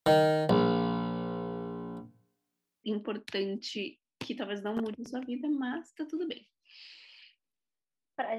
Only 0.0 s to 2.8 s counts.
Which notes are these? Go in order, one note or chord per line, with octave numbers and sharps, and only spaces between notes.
D#3
A#1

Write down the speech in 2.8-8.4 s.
importante que talvez não mude a sua vida, mas tá tudo bem. Pra